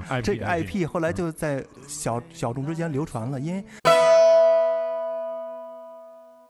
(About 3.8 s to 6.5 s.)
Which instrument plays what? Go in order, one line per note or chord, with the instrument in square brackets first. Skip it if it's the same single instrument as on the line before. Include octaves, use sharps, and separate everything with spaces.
[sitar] B3 E5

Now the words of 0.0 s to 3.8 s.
这个 IP 后来就在小小众之间流传了，因为